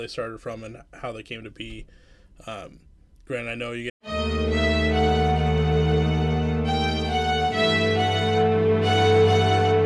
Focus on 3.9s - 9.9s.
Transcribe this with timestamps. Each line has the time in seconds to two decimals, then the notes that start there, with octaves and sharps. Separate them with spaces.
4.06 D#2 D#3 A3 D#5
4.50 E5
4.93 F#5
5.37 F#5
6.66 G5
7.11 F#5
7.53 G2 E3 A3 E5
7.97 F#5
8.83 F#5
9.26 F#5